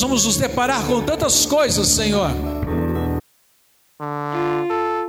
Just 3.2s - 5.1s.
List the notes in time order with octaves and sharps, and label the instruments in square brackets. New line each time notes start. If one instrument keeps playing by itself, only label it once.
[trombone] D3
[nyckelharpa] F4
[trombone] A4